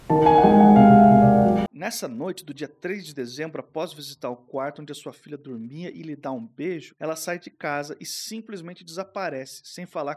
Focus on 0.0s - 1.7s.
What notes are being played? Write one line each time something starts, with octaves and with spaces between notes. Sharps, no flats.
D#3 A5
G#5
F#5
G#3 G5
F#5
C3 F5
F5
E5
C3
D5
F#3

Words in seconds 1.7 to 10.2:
Nessa noite do dia 3 de dezembro, após visitar o quarto onde a sua filha dormia e lhe dar um beijo, ela sai de casa e simplesmente desaparece, sem falar